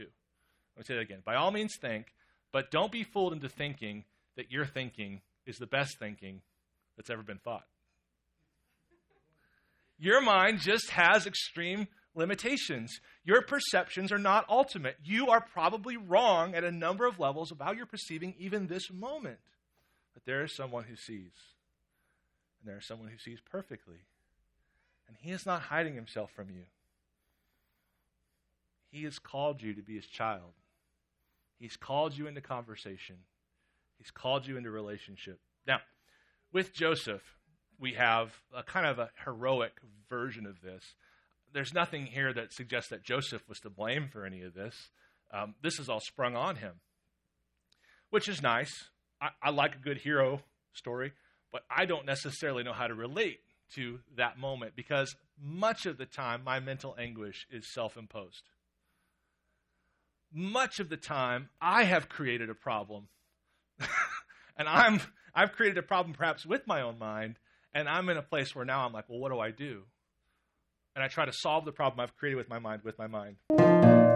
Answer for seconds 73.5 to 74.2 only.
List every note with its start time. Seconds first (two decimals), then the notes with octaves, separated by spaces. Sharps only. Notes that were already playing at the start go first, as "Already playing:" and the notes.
Already playing: D#4
73.58 F3
73.82 A#2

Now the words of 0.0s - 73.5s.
Let me say that again. By all means think, but don't be fooled into thinking that your thinking is the best thinking that's ever been thought. Your mind just has extreme limitations. Your perceptions are not ultimate. You are probably wrong at a number of levels about you're perceiving even this moment. But there is someone who sees, and there is someone who sees perfectly. And he is not hiding himself from you. He has called you to be his child. He's called you into conversation. He's called you into relationship. Now, with Joseph, we have a kind of a heroic version of this. There's nothing here that suggests that Joseph was to blame for any of this. Um, this is all sprung on him, which is nice. I, I like a good hero story, but I don't necessarily know how to relate to that moment because much of the time my mental anguish is self imposed. Much of the time I have created a problem. and I'm I've created a problem perhaps with my own mind, and I'm in a place where now I'm like, well, what do I do? And I try to solve the problem I've created with my mind with my mind.